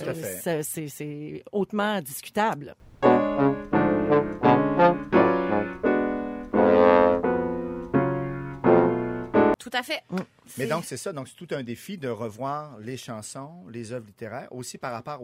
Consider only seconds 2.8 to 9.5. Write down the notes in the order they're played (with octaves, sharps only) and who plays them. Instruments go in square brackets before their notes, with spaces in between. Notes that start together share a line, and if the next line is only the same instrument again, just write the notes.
[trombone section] B2 [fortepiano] G#3 D4 G#4 C#5
[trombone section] C#3
[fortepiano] G#2 F3 A3 D4 [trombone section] D3
[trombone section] D3
[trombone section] B2 [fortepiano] D3 G#3 C#4
[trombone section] F3
[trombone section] A2 [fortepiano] F#3 C#4 F4 B4 D5
[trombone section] G#2
[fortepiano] G#3 B3 D4 F#4
[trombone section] F2 [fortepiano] G#2 G#3 B3 F#4
[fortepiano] F2 F3 B3 F#4 B4
C#3 F#3 C#4 F4
[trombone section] F2 [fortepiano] B2 F#3 A3 F4
[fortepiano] A2 G#3 D4 F#4 A4